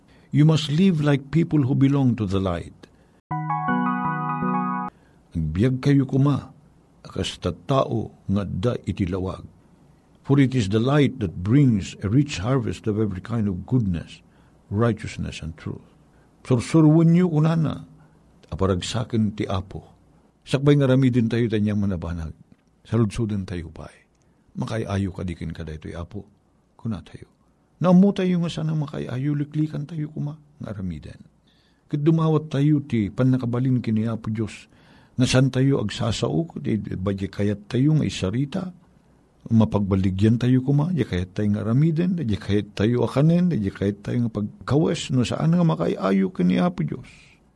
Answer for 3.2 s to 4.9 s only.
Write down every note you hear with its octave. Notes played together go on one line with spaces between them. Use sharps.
D#3 F#5 B5
G#5 C#6
F#3 B3 C#6 F#6
B5 D#6
D#3 B5 D#6
B5 D#6
F#3 B3
D#6
G#5 C#6